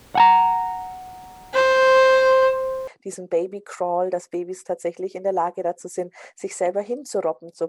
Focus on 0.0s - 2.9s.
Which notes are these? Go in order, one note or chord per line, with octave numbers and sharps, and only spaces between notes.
F#5 G#5 A#5
C5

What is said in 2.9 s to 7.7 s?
diesen Baby Crawl, dass Babys tatsächlich in der Lage dazu sind, sich selber hinzuroppen zur